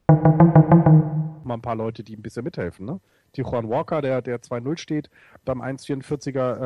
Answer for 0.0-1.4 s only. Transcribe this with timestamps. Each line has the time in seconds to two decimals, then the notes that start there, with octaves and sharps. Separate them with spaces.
0.09 D#3
0.25 D#3
0.40 E3
0.55 D#3
0.72 E3
0.86 D#3